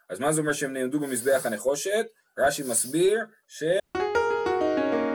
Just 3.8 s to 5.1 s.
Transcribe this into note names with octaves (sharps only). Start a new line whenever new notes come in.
F#4
G#4
A#4
G#4
F#4
D#4
C#4
A#3